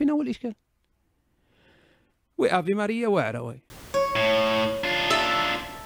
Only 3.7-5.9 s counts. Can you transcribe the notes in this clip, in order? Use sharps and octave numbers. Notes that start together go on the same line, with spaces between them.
C#5
A2
D4 F4
A4 E5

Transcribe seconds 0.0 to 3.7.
فين هو الإشكال. Oui Ave Maria واعرة oui.